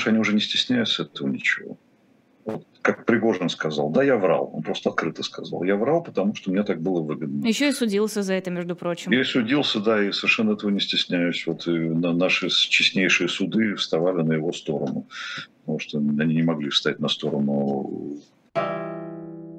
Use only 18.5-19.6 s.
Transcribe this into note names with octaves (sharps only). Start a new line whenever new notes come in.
E3 G3 F4 D#5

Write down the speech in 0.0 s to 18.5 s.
что они уже не стесняются этого ничего. Как Пригожин сказал, да, я врал. Он просто открыто сказал. Я врал, потому что мне так было выгодно. Еще и судился за это, между прочим. Я судился, да, и совершенно этого не стесняюсь. Вот и наши честнейшие суды вставали на его сторону. Потому что они не могли встать на сторону